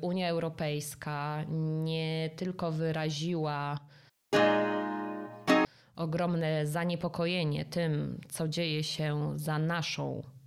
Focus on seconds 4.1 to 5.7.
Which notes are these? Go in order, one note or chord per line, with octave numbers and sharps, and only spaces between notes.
A#2 G#3 D#4 G#4
F#3 C4 D#4 G#4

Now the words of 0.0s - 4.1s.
Unia Europejska nie tylko wyraziła